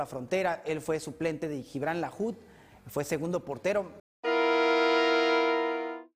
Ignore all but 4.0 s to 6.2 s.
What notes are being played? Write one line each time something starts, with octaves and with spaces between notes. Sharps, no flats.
B3 E4 F4 A#4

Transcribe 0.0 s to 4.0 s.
la frontera. Él fue suplente de Gibran Lahoud, fue segundo portero.